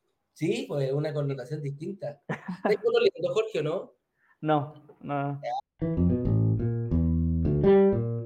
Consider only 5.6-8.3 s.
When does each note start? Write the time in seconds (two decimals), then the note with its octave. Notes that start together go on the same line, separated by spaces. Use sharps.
5.82 E3
5.97 F2
6.10 B2
6.25 A1
6.59 A#2
6.91 E2
7.45 D2
7.64 G3
7.92 A#2